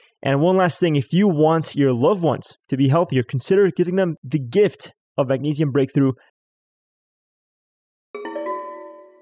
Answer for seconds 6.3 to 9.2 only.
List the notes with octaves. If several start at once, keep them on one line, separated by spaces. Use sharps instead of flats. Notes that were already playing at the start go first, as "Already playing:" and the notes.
G#4
E4
D5
F#4